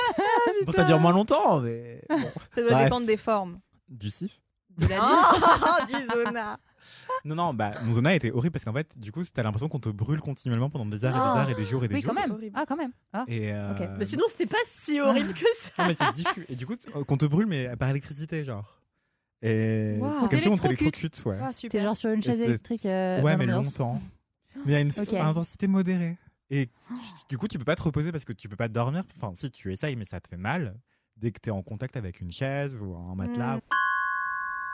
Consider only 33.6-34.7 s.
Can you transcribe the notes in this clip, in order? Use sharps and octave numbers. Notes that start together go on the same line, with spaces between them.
C6 C#6 F#6 G#6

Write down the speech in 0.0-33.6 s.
Bon, ça dure moins longtemps, mais. bon. Ça doit Bref. dépendre des formes. Du cif De la Oh, du zona. Non, non, bah, mon zona était horrible parce qu'en fait, du coup, t'as l'impression qu'on te brule continuellement pendant des heures et des heures et des jours et des Oui, jours. quand même. horrible. Ah, quand même. Ah. Et euh. Mais sinon, c'était pas si horrible que ça. Non, mais c'est diffus. Et du coup, euh, qu'on te brûle, mais par électricité, genre. Et Wow. c'est comme si on t'électrocute, ouais. Ah, T'es genre sur une chaise électrique. euh, ouais, mais longtemps. Mais à une intensité modérée. Et du coup, tu peux pas te reposer parce que tu peux pas dormir. Enfin, si tu essayes, mais ça te fait mal dès que t'es en contact avec une chaise ou un matelas Mm.